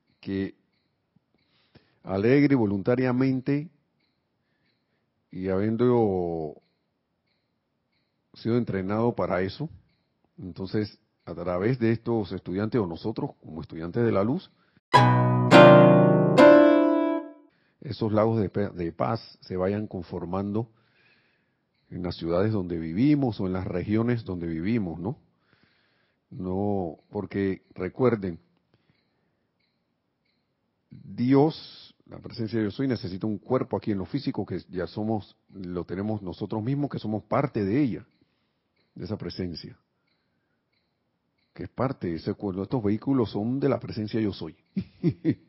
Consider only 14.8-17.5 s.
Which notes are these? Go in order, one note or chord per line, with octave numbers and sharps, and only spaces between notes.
B1 B2 G#5 B5
C3 D#3 F#3 D4 F4
D4 E4 F4 C5